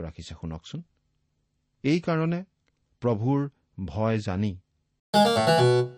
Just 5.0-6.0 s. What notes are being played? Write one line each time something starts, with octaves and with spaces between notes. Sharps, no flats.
G#3
A#3
A2
E3
B2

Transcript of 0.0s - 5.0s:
ৰাখিছে শুনকচোন। এইকাৰণে প্ৰভুৰ ভয় জানি